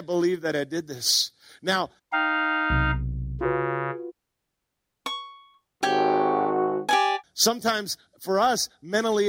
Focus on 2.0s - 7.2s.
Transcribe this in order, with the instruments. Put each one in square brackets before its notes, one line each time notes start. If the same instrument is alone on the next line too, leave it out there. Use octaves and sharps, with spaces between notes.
[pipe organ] D#4 F5 [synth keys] G5 F6
[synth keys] B1 C3
[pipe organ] C#3 [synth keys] F4 F#4 B4
[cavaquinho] C#6
[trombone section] G#1 F#4 [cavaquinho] G4 C#5 G5
[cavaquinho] G4 D5 G#5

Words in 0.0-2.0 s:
believe that I did this. Now,